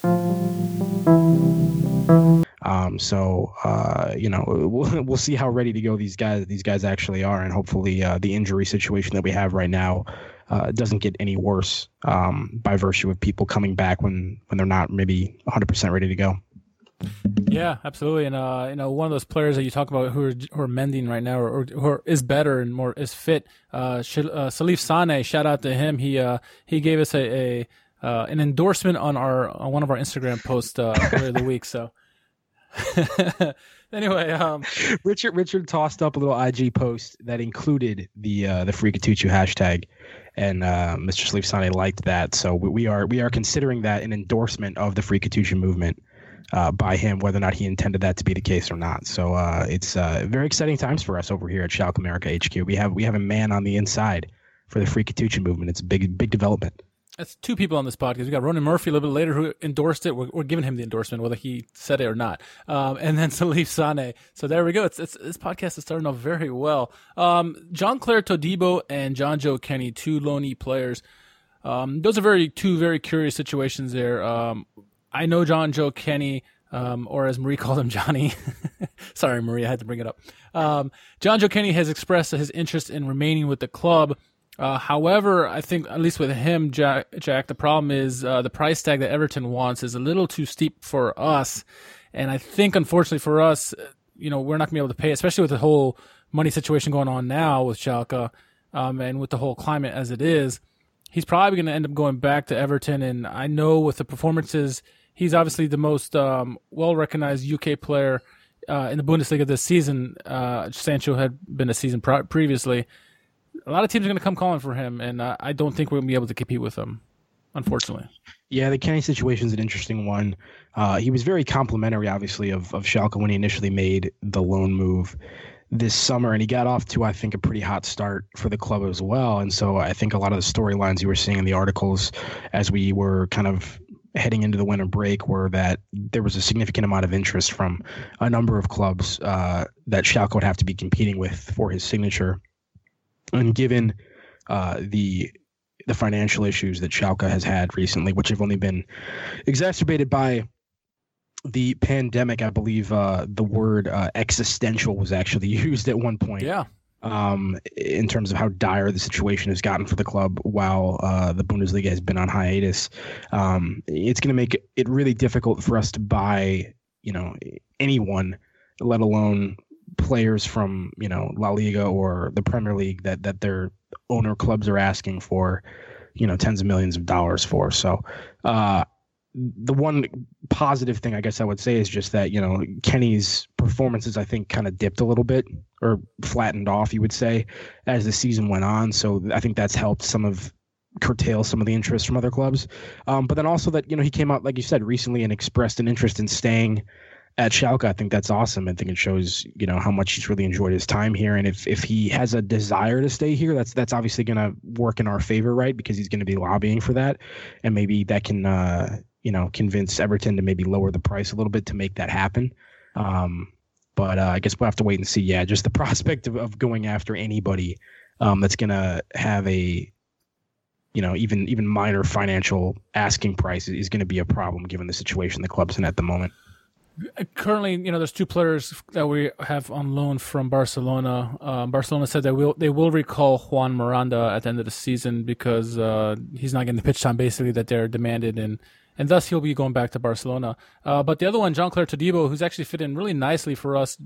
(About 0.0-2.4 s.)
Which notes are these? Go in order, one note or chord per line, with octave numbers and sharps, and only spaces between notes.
A2 F3 F4
G3
A2
G3
D2 E3 E4
C3 G3
D2
C3 G3
D2 E3 E4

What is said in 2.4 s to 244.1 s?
Um, so uh, you know, we'll, we'll see how ready to go these guys these guys actually are, and hopefully uh, the injury situation that we have right now uh, doesn't get any worse um, by virtue of people coming back when when they're not maybe 100 percent ready to go. Yeah, absolutely. And uh, you know, one of those players that you talk about who are, who are mending right now, or, or is better and more is fit. Uh, uh, Salif Sane, shout out to him. He uh, he gave us a, a uh, an endorsement on our on one of our Instagram posts uh, earlier the week. So anyway, um, Richard Richard tossed up a little IG post that included the uh, the Freakituchu hashtag, and uh, Mr. Salif Sane liked that. So we, we are we are considering that an endorsement of the Freakituchu movement uh, by him, whether or not he intended that to be the case or not. So uh, it's uh, very exciting times for us over here at Schalke America HQ. We have we have a man on the inside for the Free Freakituchu movement. It's a big big development. That's two people on this podcast. We got Ronan Murphy a little bit later who endorsed it. We're, we're giving him the endorsement, whether he said it or not. Um, and then Salif Sane. So there we go. It's, it's, this podcast is starting off very well. Um, Jean-Clair Todibo and Jonjoe Kenny, two loanee players. Um, those are very, two very curious situations there. Um, I know Jonjoe Kenny, um, or as Marie called him, Johnny. Sorry, Marie, I had to bring it up. Um, Jonjoe Kenny has expressed his interest in remaining with the club. Uh, however, I think at least with him, Jack, Jack the problem is uh, the price tag that Everton wants is a little too steep for us, and I think unfortunately for us, you know, we're not gonna be able to pay, especially with the whole money situation going on now with Schalke, um, and with the whole climate as it is. He's probably going to end up going back to Everton, and I know with the performances, he's obviously the most um, well recognized UK player uh, in the Bundesliga this season. Uh, Sancho had been a season previously a lot of teams are going to come calling for him, and uh, I don't think we're going to be able to compete with him, unfortunately. Yeah, the Kenny situation is an interesting one. Uh, he was very complimentary, obviously, of, of Schalke when he initially made the loan move this summer, and he got off to, I think, a pretty hot start for the club as well. And so I think a lot of the storylines you were seeing in the articles as we were kind of heading into the winter break were that there was a significant amount of interest from a number of clubs uh, that Schalke would have to be competing with for his signature. And given uh, the the financial issues that Schalke has had recently, which have only been exacerbated by the pandemic, I believe uh, the word uh, existential was actually used at one point. Yeah. Um, in terms of how dire the situation has gotten for the club while uh, the Bundesliga has been on hiatus, um, it's going to make it really difficult for us to buy, you know, anyone, let alone players from you know La Liga or the Premier League that that their owner clubs are asking for you know tens of millions of dollars for. So uh, the one positive thing I guess I would say is just that you know Kenny's performances I think kind of dipped a little bit or flattened off you would say as the season went on. So I think that's helped some of curtail some of the interest from other clubs. Um, but then also that you know he came out like you said recently and expressed an interest in staying at Schalke, I think that's awesome. I think it shows, you know, how much he's really enjoyed his time here. And if, if he has a desire to stay here, that's that's obviously going to work in our favor, right? Because he's going to be lobbying for that, and maybe that can, uh, you know, convince Everton to maybe lower the price a little bit to make that happen. Um, but uh, I guess we'll have to wait and see. Yeah, just the prospect of, of going after anybody um, that's going to have a you know, even even minor financial asking price is going to be a problem given the situation the club's in at the moment currently, you know, there's two players that we have on loan from Barcelona. Um, Barcelona said that will they will recall Juan Miranda at the end of the season because uh, he's not getting the pitch time basically that they're demanded, and and thus he'll be going back to Barcelona. Uh, but the other one, Jean-Clair Todibo, who's actually fit in really nicely for us,